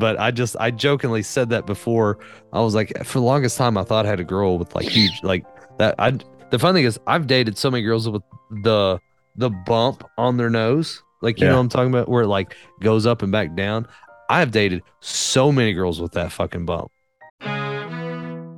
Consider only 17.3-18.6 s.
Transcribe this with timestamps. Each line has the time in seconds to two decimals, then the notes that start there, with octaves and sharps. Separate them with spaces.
17.43 C#3 G#3
17.87 E3 B3